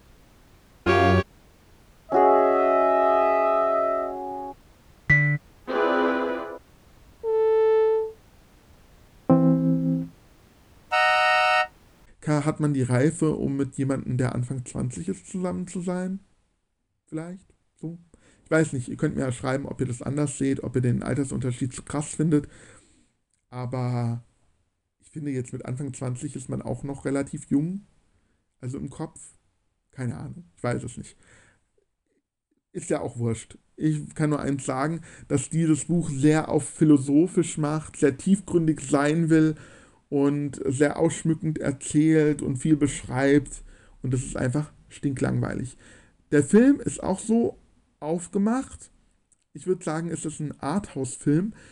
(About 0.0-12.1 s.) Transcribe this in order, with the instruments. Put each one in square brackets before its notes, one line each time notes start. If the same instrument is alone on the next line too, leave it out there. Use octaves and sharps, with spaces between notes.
[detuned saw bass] F#2 [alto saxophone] F4 [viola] G4 C#5 [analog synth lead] F5
[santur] C#4 F#4 G#4 [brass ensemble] D#5 E5
[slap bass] D3 [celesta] B6
[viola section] C4 E4 F4 G#4 B4 D5
[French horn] A4
[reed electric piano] E3 C4
[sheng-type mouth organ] D#5 F#5 A#5 E6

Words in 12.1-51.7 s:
hat man die Reife, um mit jemandem, der Anfang 20 ist, zusammen zu sein. Vielleicht. So. Ich weiß nicht, ihr könnt mir ja schreiben, ob ihr das anders seht, ob ihr den Altersunterschied zu krass findet. Aber ich finde, jetzt mit Anfang 20 ist man auch noch relativ jung. Also im Kopf. Keine Ahnung. Ich weiß es nicht ist ja auch wurscht. Ich kann nur eins sagen, dass dieses Buch sehr auf philosophisch macht, sehr tiefgründig sein will und sehr ausschmückend erzählt und viel beschreibt. Und das ist einfach stinklangweilig. Der Film ist auch so aufgemacht. Ich würde sagen, es ist ein Arthouse-Film,